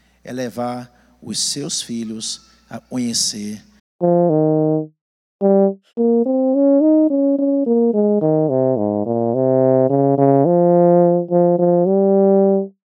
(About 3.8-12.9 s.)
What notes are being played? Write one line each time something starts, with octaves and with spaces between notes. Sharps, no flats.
F3
D#3
G3
A#3
C4
C#4
D#4
C#4
C#4
A#3
G#3
D#3
C3
G#2
A#2
C3
C#3
C#3
F3
F3
F3
G3